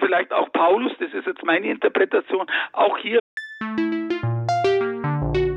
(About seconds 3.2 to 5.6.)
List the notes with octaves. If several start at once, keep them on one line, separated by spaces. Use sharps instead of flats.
A6
A3
E4
E4
F4
A#2
F5
G4
A#3
D3
A#1
F#4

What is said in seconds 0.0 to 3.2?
vielleicht auch Paulus, das ist jetzt meine Interpretation, auch hier